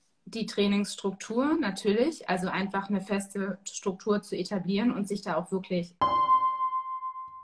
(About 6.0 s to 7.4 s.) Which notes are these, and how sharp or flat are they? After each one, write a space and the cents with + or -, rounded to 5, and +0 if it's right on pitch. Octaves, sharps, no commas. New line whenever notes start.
C6 -15